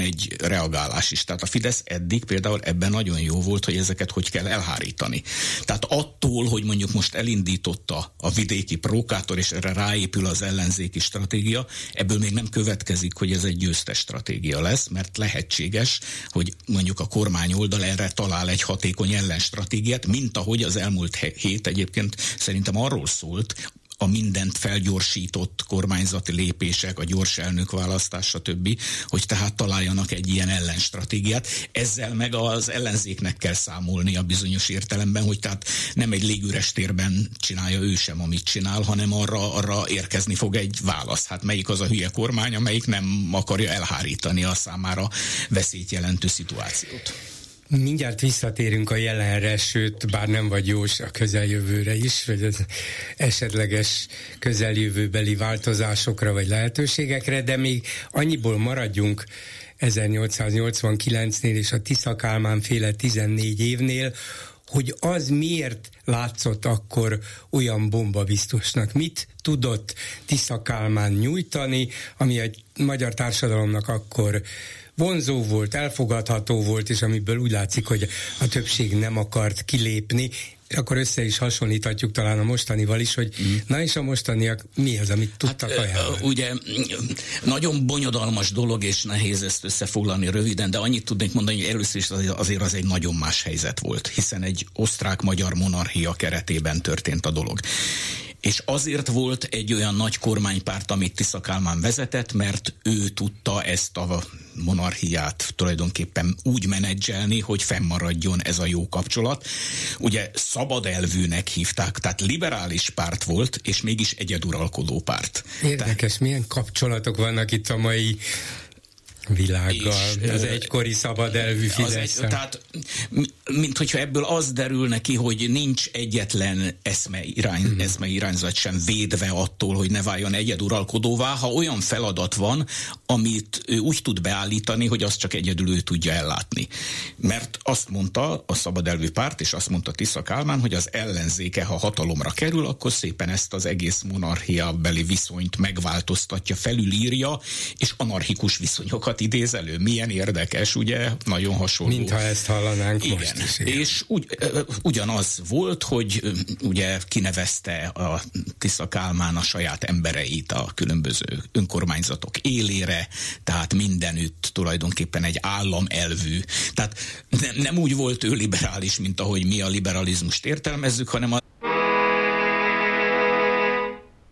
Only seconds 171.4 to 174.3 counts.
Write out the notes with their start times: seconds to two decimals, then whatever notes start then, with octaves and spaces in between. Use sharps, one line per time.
171.64 E3 G#3 B3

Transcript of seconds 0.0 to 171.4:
egy reagálás is. Tehát a Fidesz eddig például ebben nagyon jó volt, hogy ezeket hogy kell elhárítani. Tehát attól, hogy mondjuk most elindította a vidéki prókátor, és erre ráépül az ellenzéki stratégia, ebből még nem következik, hogy ez egy győztes stratégia lesz, mert lehetséges, hogy mondjuk a kormány oldal erre talál egy hatékony ellenstratégiát, mint ahogy az elmúlt hét egyébként szerintem arról szólt, a mindent felgyorsított kormányzati lépések, a gyors elnökválasztás, stb., hogy tehát találjanak egy ilyen ellenstratégiát. Ezzel meg az ellenzéknek kell számolni a bizonyos értelemben, hogy tehát nem egy légüres térben csinálja ő sem, amit csinál, hanem arra, arra érkezni fog egy válasz. Hát melyik az a hülye kormány, amelyik nem akarja elhárítani a számára veszélyt jelentő szituációt. Mindjárt visszatérünk a jelenre, sőt, bár nem vagy jós a közeljövőre is, vagy az esetleges közeljövőbeli változásokra vagy lehetőségekre, de még annyiból maradjunk 1889-nél és a Tisza Kálmán féle 14 évnél, hogy az miért látszott akkor olyan bomba biztosnak. Mit tudott Tisza Kálmán nyújtani, ami egy magyar társadalomnak akkor vonzó volt, elfogadható volt, és amiből úgy látszik, hogy a többség nem akart kilépni, akkor össze is hasonlíthatjuk talán a mostanival is, hogy mm. na és a mostaniak mi az, amit tudtak hát, ajánlani? Ugye nagyon bonyodalmas dolog, és nehéz ezt összefoglalni röviden, de annyit tudnék mondani, hogy először is azért az egy nagyon más helyzet volt, hiszen egy osztrák-magyar monarchia keretében történt a dolog. És azért volt egy olyan nagy kormánypárt, amit Tisza Kálmán vezetett, mert ő tudta ezt a monarchiát tulajdonképpen úgy menedzselni, hogy fennmaradjon ez a jó kapcsolat. Ugye szabad elvűnek hívták, tehát liberális párt volt, és mégis egyeduralkodó párt. Érdekes, tehát, milyen kapcsolatok vannak itt a mai világgal, és, az egykori szabad elvű Fidesz. Tehát, mint hogyha ebből az derül neki, hogy nincs egyetlen eszme, irány, hmm. eszme irányzat sem védve attól, hogy ne váljon egyeduralkodóvá, ha olyan feladat van, amit ő úgy tud beállítani, hogy azt csak egyedül ő tudja ellátni. Mert azt mondta a szabad elvű párt, és azt mondta Tisza Kálmán, hogy az ellenzéke, ha hatalomra kerül, akkor szépen ezt az egész monarchia beli viszonyt megváltoztatja, felülírja, és anarchikus viszonyokat dolgokat idéz elő. Milyen érdekes, ugye? Nagyon hasonló. Mintha ezt hallanánk igen. most is. Igen. És ugy, ugyanaz volt, hogy ugye kinevezte a Tisza Kálmán a saját embereit a különböző önkormányzatok élére, tehát mindenütt tulajdonképpen egy állam elvű. Tehát nem, nem úgy volt ő liberális, mint ahogy mi a liberalizmust értelmezzük, hanem a